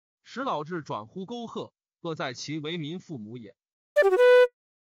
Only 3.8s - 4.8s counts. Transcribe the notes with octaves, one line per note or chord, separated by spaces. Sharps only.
D5
G4
F#4
B4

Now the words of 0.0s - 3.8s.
使老至转乎沟壑，恶在其为民父母也。